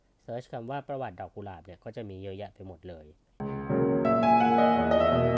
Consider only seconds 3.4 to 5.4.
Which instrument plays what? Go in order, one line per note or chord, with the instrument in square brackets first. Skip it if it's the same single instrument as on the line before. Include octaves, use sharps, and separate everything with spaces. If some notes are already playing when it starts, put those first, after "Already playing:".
Already playing: [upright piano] C#2
C#3 F#3 A#3
A#2 E5
G#5
A#3 F#5
D#5
E2
D#5
E5
B2 A#3